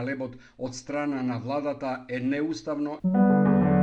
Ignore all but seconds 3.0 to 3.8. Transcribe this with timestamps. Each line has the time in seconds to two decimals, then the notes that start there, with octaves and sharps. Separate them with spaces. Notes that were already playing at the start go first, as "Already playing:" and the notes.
3.04 F#3
3.14 G3 B3
3.30 D3
3.45 E2
3.60 D3 F#3